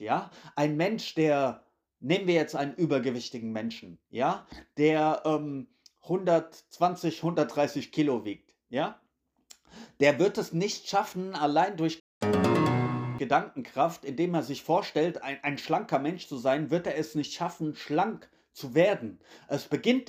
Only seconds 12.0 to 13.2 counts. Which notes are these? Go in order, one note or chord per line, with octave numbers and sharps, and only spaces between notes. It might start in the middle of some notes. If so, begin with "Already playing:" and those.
G#2
F#2
A#2
D#3
B2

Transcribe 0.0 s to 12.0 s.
ja. Ein Mensch, der, nehmen wir jetzt einen übergewichtigen Menschen, ja, der ähm, 120, 130 Kilo wiegt, ja. Der wird es nicht schaffen, allein durch